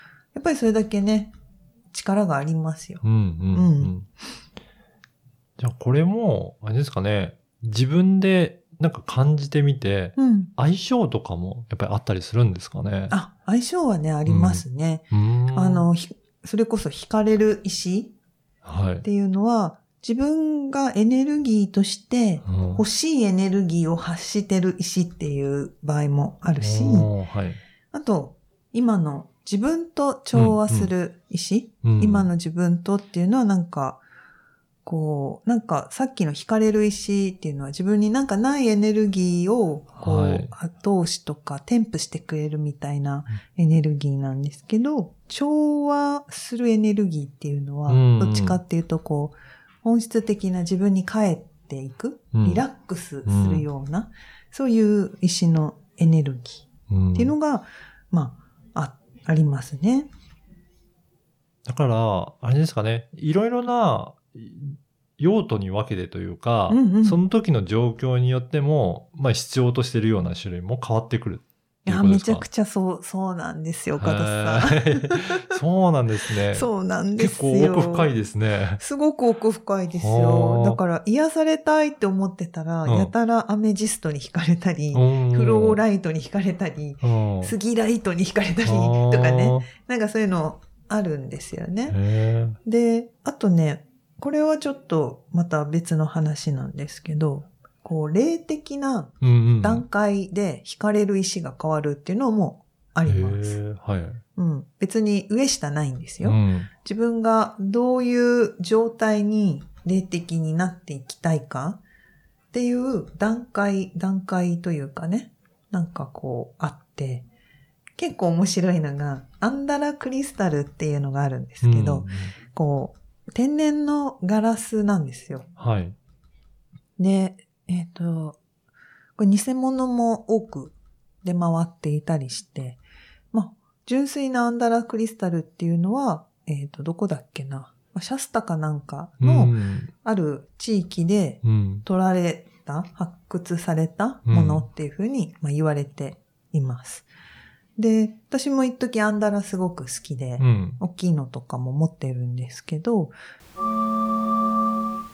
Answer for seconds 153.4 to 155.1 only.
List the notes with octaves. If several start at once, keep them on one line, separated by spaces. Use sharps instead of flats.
F#3 A3 D6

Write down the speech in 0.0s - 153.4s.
やっぱりそれだけね、力がありますよ。うんうんううんん。じゃあこれも、あれですかね、自分でなんか感じてみて、うん。相性とかもやっぱりあったりするんですかね？あ、相性はね、ありますね。うーん、あの、ひそれこそ惹かれる石はい。っていうのは、自分がエネルギーとしてうん欲しいエネルギーを発してる石っていう場合もあるし、はい。あと、今の自分と調和する石、うん今の自分とっていうのはなんか、こう、なんかさっきの惹かれる石っていうのは自分になんかないエネルギーを、こう、はい。後押しとか添付してくれるみたいなエネルギーなんですけど、調和するエネルギーっていうのはうん、どっちかっていうとこう、本質的な自分に帰っていく、うん。リラックスするような、そういう石のエネルギー。うん。っていうのが、まあ、あ、ありますね。だから、あれですかね、いろいろない用途に分けてというか、うんうんその時の状況によっても、まあ必要としてるような種類も変わってくる。いや、めちゃくちゃそう、そうなんですよ、岡田さん。そうなんですね。そうなんです結よ。構奥深いですね。すごく奥深いですはよ。あだから、癒されたいって思ってたら、うんやたらアメジストに惹かれたり、フフローライトに惹かれたり、うんスギライトに惹かれたりとかね。なんかそういうのあるんですよね。で、あとね、これはちょっとまた別の話なんですけど、こう、霊的な。段階で惹かれる石が変わるっていうのもあります。はい。うん。別に上下ないんですよ。うん。自分がどういう状態に霊的になっていきたいかっていう段階、段階というかね、なんかこうあって、結構面白いのが、アンダラクリスタルっていうのがあるんですけど、うんこう、天然のガラスなんですよ。はい。で、えっ、と、これ偽物も多く出回っていたりして、まあ、純粋なアンダラクリスタルっていうのは、えっ、と、どこだっけな。まあシャスタかなんかうのん。ある地域でうん。取られた、発掘されたものっていうふうに、まあ、言われています。で、私も一時アンダラすごく好きで、うん。大きいのとかも持ってるんですけど、